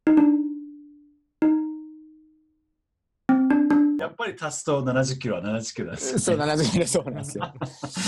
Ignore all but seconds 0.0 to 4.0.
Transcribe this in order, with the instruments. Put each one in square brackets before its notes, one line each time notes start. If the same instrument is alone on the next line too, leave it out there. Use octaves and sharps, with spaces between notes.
[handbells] D#4
D4
D#4
C4
D4
D4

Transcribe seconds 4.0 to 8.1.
やっぱり足すと70キロは70キロなんですよ、ね。そう、70キロそうなんですよ。